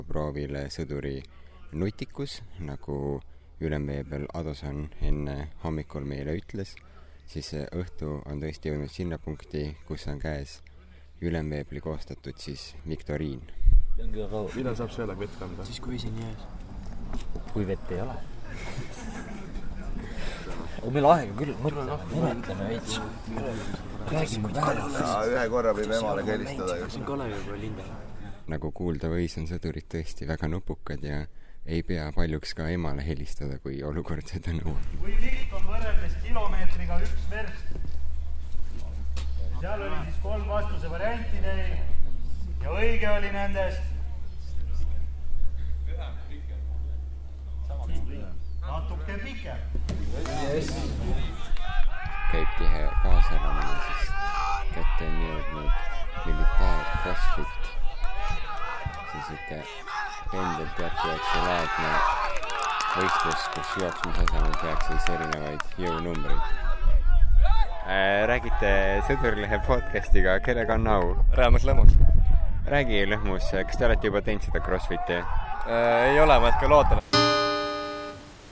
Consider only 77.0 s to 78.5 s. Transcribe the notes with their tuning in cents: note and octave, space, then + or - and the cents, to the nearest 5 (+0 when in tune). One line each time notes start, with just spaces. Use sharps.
D4 +15 G#4 -15 C6 +0